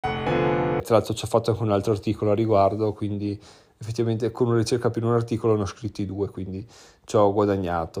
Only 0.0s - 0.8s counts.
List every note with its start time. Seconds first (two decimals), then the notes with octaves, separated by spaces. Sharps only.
0.04 F1 F#5
0.26 D3 F3 B3 G#5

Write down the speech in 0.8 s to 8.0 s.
Tra l'altro ci ho fatto anche un altro articolo a riguardo, quindi effettivamente con una ricerca più in un articolo ne ho scritti due, quindi ci ho guadagnato.